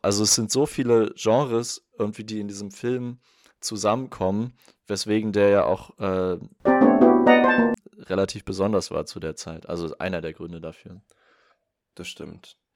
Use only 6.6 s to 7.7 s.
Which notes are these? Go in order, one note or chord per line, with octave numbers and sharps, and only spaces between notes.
C4 G4 D5
A3 B3 C4 D4 C#5
B3 E4 F#4 G4
B3 D5 D#5 F#5 A#5
C5 A5
A#3